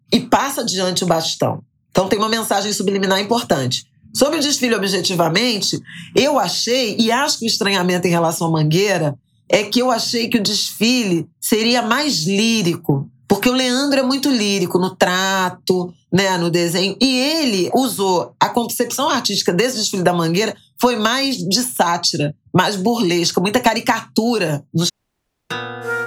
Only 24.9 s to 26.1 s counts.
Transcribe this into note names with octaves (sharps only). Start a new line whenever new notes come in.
A#2 B3
A#4